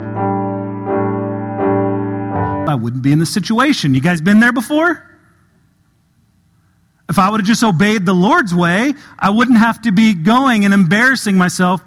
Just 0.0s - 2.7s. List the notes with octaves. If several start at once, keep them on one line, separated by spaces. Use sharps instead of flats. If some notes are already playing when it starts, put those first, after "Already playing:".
Already playing: A2 G3 D4
A2 G3 D4 G4
A2 G3 D4 G4
A2 G3 D4 G4
G2 D3 G3 D4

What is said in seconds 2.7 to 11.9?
I wouldn't be in this situation. You guys been there before? If I would have just obeyed the Lord's way, I wouldn't have to be going and embarrassing myself